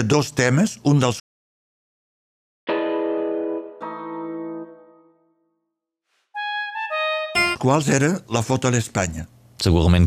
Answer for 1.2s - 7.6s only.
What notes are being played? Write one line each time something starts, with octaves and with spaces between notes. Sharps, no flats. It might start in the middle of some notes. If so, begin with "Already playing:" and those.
E4 G#4 B4 D5 D#5 A5
E3 A3 D#4
G#5
A5
D#5
F4 C7